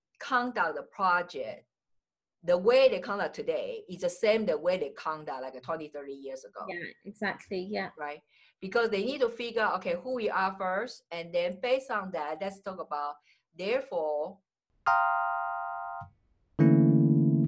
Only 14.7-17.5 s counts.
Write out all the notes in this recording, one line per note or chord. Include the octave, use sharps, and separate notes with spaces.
F5 G5 A#5 C6 D#6 F6
D3 E3 A3 A#3 C#4 E4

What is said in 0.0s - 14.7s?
conduct the project, the way they conduct today is the same the way they conduct like 20, 30 years ago Yeah. Exactly. Yeah. right? Because they need to figure out, okay, who we are first, and then based on that, let's talk about, therefore,